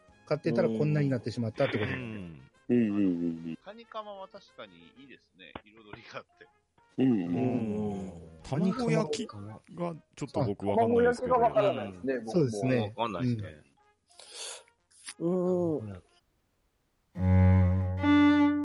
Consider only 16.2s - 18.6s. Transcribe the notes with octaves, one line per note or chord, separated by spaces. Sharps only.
F#2
D4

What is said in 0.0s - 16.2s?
買ってたらこんなになってしまったってこと。うん。うんうんうんカニカマは確かにいいですね。彩りがあって。うん。ううんん。卵焼きがちょっと僕わかんないですけど。卵焼きがわからないですね、そうですねわかんないですね。うん。